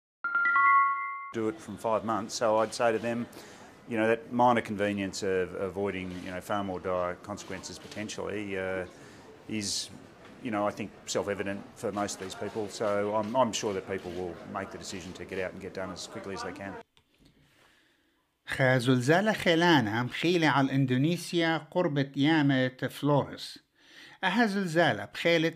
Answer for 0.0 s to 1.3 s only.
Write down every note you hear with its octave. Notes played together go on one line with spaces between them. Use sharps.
F6
F6
B6
C#6
C7